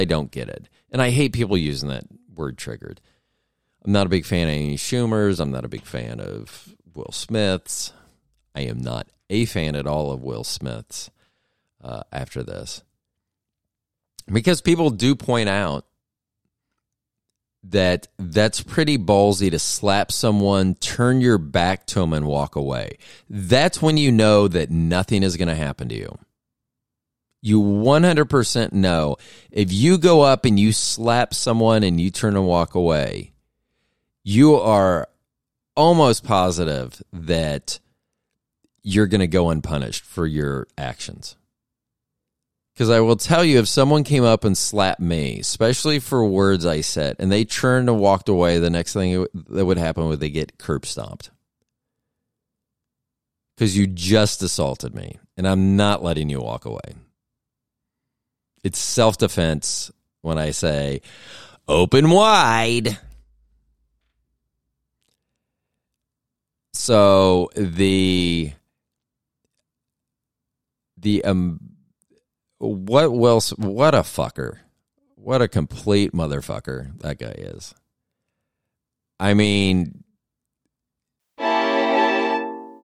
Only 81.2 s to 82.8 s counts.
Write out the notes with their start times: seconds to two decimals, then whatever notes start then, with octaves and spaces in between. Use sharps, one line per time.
81.39 A#3 C#4 E4 G4 A5
81.94 A5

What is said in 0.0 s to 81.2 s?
don't get it. And I hate people using that word triggered. I'm not a big fan of Amy Schumer's. I'm not a big fan of Will Smith's. I am not a fan at all of Will Smith's uh, after this. Because people do point out that that's pretty ballsy to slap someone, turn your back to them, and walk away. That's when you know that nothing is going to happen to you. You 100% know if you go up and you slap someone and you turn and walk away, you are almost positive that you're going to go unpunished for your actions. Because I will tell you, if someone came up and slapped me, especially for words I said, and they turned and walked away, the next thing that would happen would they get curb stomped. Because you just assaulted me, and I'm not letting you walk away. It's self defense when I say, open wide. So the the um what Will what a fucker. What a complete motherfucker that guy is. I mean